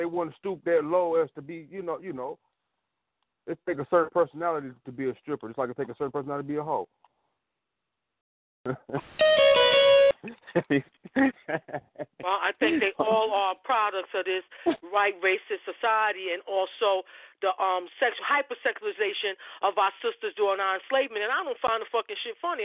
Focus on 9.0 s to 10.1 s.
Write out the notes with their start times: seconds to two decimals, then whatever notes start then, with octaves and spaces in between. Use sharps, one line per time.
9.21 D#5
9.38 C#5
9.56 B4
9.73 C#5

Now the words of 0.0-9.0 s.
wouldn't stoop that low as to be, you know, you know. It take a certain personality to be a stripper. It's like it take a certain personality to be a hoe.